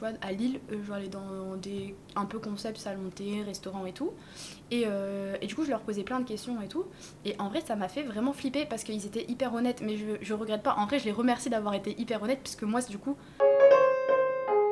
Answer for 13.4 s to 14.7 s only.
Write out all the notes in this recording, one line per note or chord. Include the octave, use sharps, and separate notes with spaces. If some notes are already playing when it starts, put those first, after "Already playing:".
Already playing: G#4 C#5
C#5
C5
C5
G#4